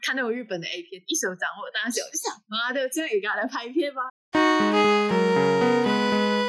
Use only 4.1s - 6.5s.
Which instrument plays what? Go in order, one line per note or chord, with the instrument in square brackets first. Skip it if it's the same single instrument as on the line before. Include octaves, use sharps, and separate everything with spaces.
[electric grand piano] D#4 [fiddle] F#4
[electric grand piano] G#3
[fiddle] G#4
[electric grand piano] G#3
[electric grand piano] F#3 [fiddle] A#4
[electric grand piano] C#3
B3
[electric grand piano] G#3 [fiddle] B4
[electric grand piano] G#3